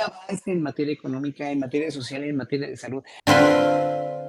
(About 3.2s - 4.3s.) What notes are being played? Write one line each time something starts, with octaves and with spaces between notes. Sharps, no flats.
D3 C4 F4 B4 C6